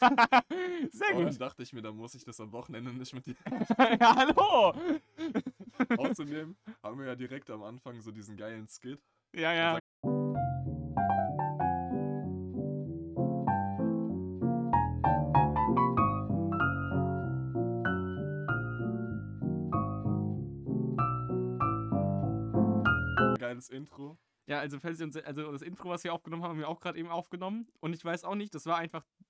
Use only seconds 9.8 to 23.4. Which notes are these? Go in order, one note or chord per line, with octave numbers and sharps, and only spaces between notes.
D3 G3 B3
F1 F5
D#2 C#3
G2 F5 G5
G5
E5 F#5
D3 F#3
G5 A5
F2 F#5 G#5
D3 G3 B3
F#2
D3 G3 B3
E2
C#3 F3 A3 C4
G2 G5 A5
E3 A3 C4
F#2
C#3 F3 A#3
E1 G#5 A#5
D#2 D3 G5 A5
D2 G#5 A#5
A5 B5
C3 F3 A#3
B5 C#6
G#1 C#6 D#6
G2 E3
E6
F#1 D#6 F6
F#2 C#3
C2
A#2 F3
F#2 E6 F#6
D3 G3
A#1 D#6 F6
A#2 F#3 A3
G#1
F#2 D#3 F#3 A#3
G#1 C#6 D#6
G#2 D#3 F#3
C#2
C3 D#3 F#3 A3
B1 D6 E6
B2 F#3
A1 D6 E6
G2 D3
A1
G#2 F3 A3 C4
E1 D#6 F6
B2 G#3 C4 E6 F#6